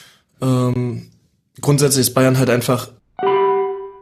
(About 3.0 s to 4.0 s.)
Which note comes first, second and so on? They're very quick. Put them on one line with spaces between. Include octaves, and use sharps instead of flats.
F#5 G4 B5